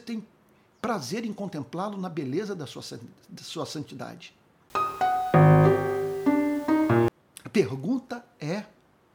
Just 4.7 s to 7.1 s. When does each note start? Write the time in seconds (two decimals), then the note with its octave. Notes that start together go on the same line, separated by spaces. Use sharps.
4.75 D#6
5.01 F#5
5.34 G#1
5.65 G4
6.26 D4
6.68 D#4
6.89 A#2